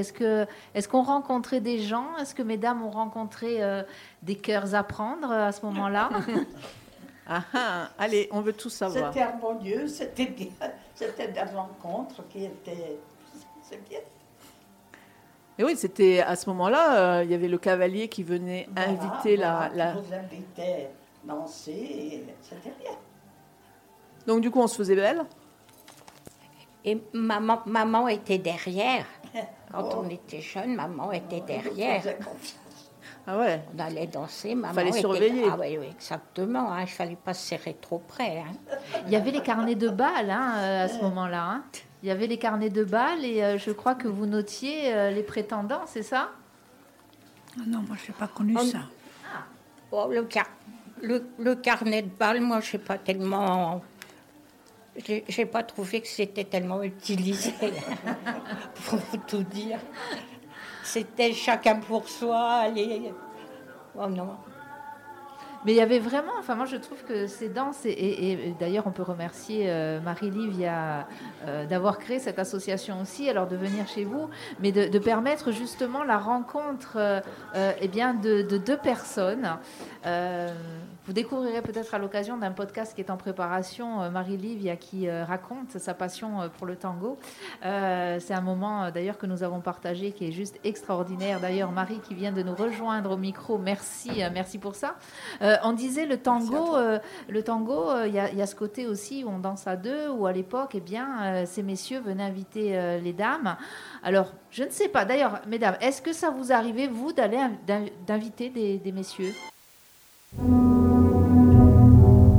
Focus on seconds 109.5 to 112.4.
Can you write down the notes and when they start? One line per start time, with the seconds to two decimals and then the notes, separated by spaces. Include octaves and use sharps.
110.35 F1 F#2 B3
111.52 E1 A#2 G#3
111.90 B1 G2 B2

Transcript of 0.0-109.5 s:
Est-ce que, est-ce qu'on rencontrait des gens? Est-ce que mesdames ont rencontré des cœurs à prendre à ce moment-là? ah, ah, Allez, on veut tout savoir. C'était harmonieux, c'était bien. C'était des rencontres qui étaient. C'est bien. Et oui, c'était à ce moment-là, euh, il y avait le cavalier qui venait Voilà, inviter voilà, la, la- qui vous invitait danser, et c'était bien. Donc du coup, on se faisait belle? Et maman, maman était derrière. Quand Oh. on était jeune, maman était On derrière. Ah ouais. On allait danser, maman Fallait était... surveiller. Ah oui, oui, exactement. Hein, il fallait pas se serrer trop près. Hein. Il y avait les carnets de balles hein, euh, à ce moment-là. hein. Il y avait les carnets de balles et euh, je crois que vous notiez euh, les prétendants, c'est ça? Ah non, moi, je n'ai pas connu On- ça. Bon, le, car- le, le carnet de balles, moi, je n'ai pas tellement... J'ai pas trouvé que c'était tellement utilisé, pour vous tout dire. C'était chacun pour soi. Oh. Mais il y avait vraiment, enfin moi je trouve que ces danses, et, et- d'ailleurs on peut remercier euh, Marie-Liv euh, d'avoir créé cette association aussi, alors de venir chez vous, mais de, permettre justement la rencontre euh, euh, eh bien de deux personnes. Vous découvrirez peut-être à l'occasion d'un podcast qui est en préparation, euh, Marie-Liv qui euh, raconte sa passion euh, pour le tango. C'est un moment d'ailleurs que nous avons partagé qui est juste extraordinaire. D'ailleurs Marie qui vient de nous rejoindre au micro, merci, merci pour ça. On disait le tango, le tango, il y, a- il y a ce côté aussi où on danse à deux, où à l'époque, eh bien, ces messieurs venaient inviter les dames. Alors, je ne sais pas. D'ailleurs, mesdames, est-ce que ça vous arrivait vous d'aller inv- d'in- d'inviter des, des messieurs